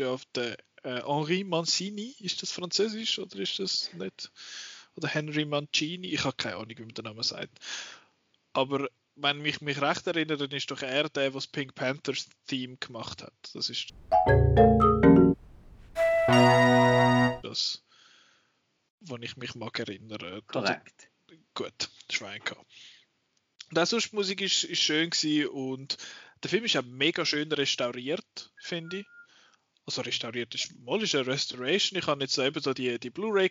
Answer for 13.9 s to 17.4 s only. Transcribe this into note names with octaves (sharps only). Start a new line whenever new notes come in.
E5 F#5 G#5
D2 G#2 C3 G#4 C#5 G#6
A3 A4 A#4 C#5 F5
G#4 D#6 E6
E3 F#3 A#3 C#4 G4 A#4
F#4
E5
B2 B3 A#5